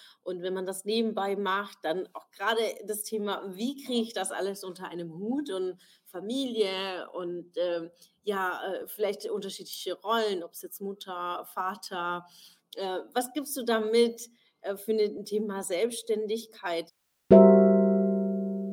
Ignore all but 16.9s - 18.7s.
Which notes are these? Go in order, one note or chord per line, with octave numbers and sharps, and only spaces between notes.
G3 F#4 A#4 C5 E5